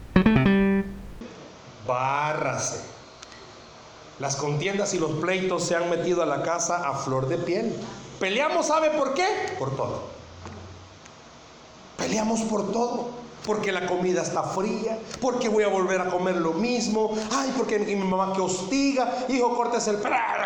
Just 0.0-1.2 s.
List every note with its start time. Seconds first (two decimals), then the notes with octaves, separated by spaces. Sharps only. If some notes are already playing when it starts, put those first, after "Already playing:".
0.16 F#3
0.26 A3
0.36 C3
0.46 G3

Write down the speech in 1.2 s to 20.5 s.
Bárrase. Las contiendas y los pleitos se han metido a la casa a flor de piel. Peleamos, ¿sabe por qué? Por todo. Peleamos por todo. Porque la comida está fría, porque voy a volver a comer lo mismo, ay, porque mi mamá que hostiga, hijo, cortes el